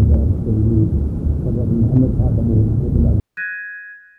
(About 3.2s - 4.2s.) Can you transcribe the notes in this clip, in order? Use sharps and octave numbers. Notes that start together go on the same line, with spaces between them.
F#6 G#6 A#6 D#7